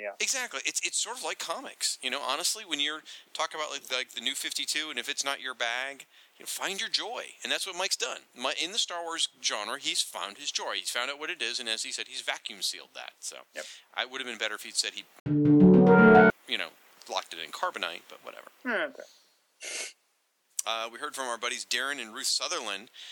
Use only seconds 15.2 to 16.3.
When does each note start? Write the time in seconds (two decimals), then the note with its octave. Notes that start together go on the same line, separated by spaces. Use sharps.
15.26 D3
15.45 D3
15.60 F#3
15.74 B3
15.87 A#4
15.99 A3
16.15 F#5